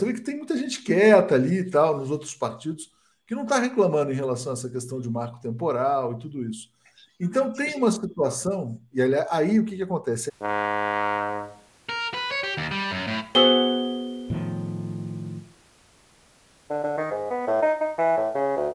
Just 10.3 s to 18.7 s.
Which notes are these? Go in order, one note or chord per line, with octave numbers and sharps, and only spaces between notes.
G#2
A#4
B4
C#5
G4
D#2
G3
F#2
A2
B3 F#4 G#4 C5 E6 G7
A2 D#3 F3
D3
D3
D#3
G#2
B3
A2
D#4
D#4
E3
A2
C#3
D2